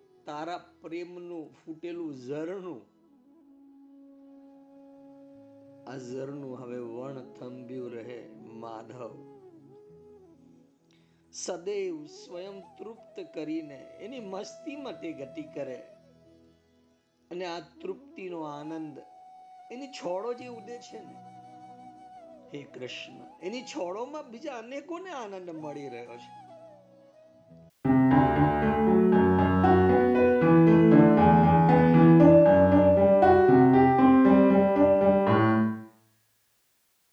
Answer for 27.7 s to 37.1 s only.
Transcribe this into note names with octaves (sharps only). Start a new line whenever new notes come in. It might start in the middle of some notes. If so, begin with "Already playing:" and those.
C3
D2
D2
A3
F#3
F#2
F#2
F#4
B3
B4
E3
A3
D3
E2
E2
B3
E3
D4
F#2
D4
G3
F#4
C3
G4
C4
G3
G3
D4
G3
A2